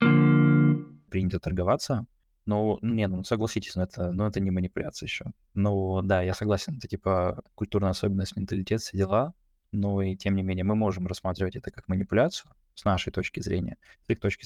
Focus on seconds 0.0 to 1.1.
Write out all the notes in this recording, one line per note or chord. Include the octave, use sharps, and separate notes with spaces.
D3 F3 A#3